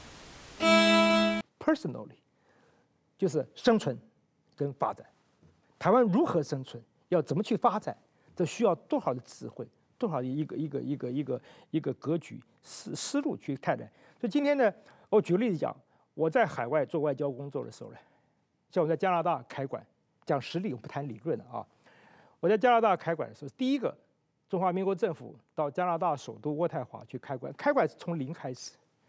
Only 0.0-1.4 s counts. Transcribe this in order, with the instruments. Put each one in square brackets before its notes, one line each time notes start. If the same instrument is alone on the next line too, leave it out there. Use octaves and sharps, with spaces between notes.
[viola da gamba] G#3 E4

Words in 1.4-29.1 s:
（personally），就是生存跟发展。台湾如何生存，要怎么去发展，这需要多少的智慧，多少的一个一个一个一个一个格局思思路去看待。所以今天呢，我举个例子讲，我在海外做外交工作的时候呢，像我在加拿大开馆。讲实力，我不谈理论了啊！我在加拿大开馆的时候，第一个中华民国政府到加拿大首都渥太华去开馆，开馆是从零开始，